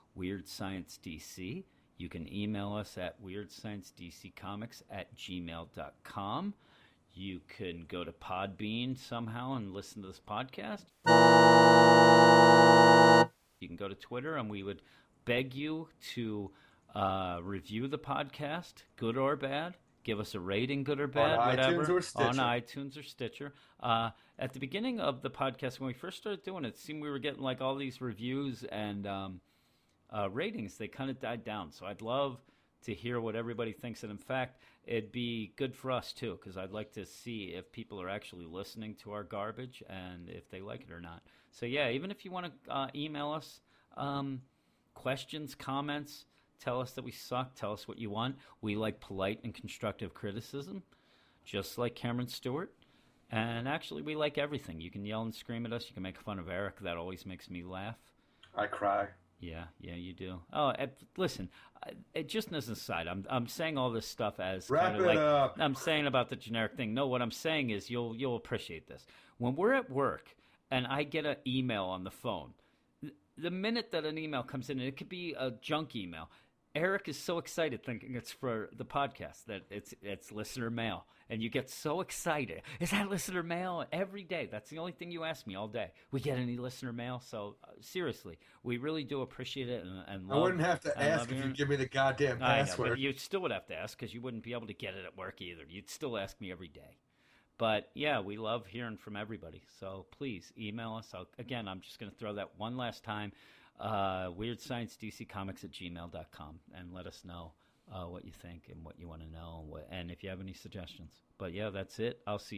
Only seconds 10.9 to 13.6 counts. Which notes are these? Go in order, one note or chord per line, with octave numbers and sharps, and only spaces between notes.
A#2 E3 A#5 F#6